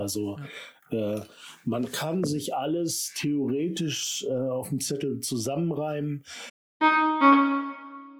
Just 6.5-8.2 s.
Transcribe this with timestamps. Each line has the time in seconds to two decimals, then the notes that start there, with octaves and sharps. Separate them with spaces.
6.81 D#4
7.21 C#4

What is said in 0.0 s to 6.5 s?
Also ja. Äh, man kann sich alles theoretisch äh, auf dem Zettel zusammenreimen,